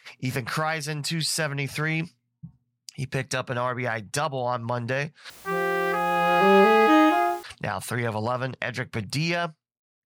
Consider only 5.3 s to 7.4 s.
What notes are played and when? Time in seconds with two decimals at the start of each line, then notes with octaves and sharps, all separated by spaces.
5.47 F3 G4
5.94 G#4
6.41 G3
6.64 A3
6.88 D#4
7.11 F4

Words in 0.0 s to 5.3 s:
Ethan Kreisen, 273. He picked up an RBI double on Monday.